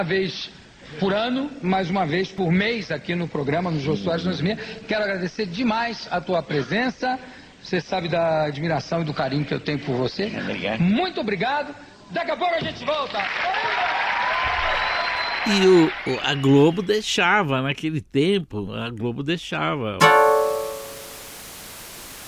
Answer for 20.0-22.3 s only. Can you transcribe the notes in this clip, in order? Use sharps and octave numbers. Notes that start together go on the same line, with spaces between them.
F4 A4 C#5 D5 F#5